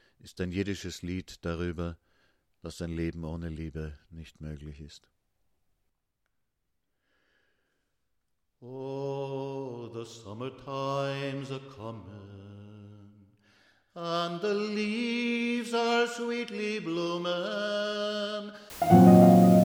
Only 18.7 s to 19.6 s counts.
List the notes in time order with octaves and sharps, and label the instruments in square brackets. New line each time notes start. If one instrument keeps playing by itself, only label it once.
[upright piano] F5
A#2 F#3 C4 F#5
D#5
F5
D#5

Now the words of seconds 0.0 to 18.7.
ist ein jiddisches Lied darüber, dass ein Leben ohne Liebe nicht möglich ist. Oh, the summer times are coming, and the leaves are sweetly blooming,